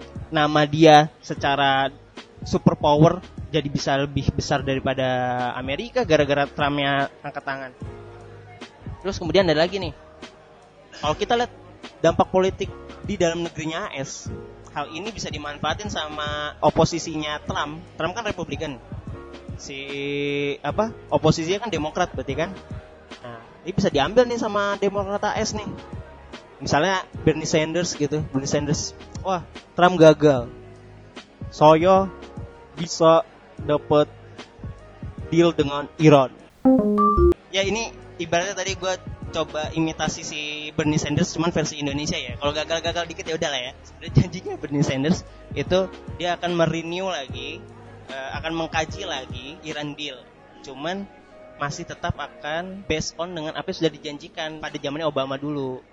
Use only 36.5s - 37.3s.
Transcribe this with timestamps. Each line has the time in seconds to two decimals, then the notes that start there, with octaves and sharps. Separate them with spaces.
36.65 C4
36.79 G#3
36.98 D6
37.17 C#2 F4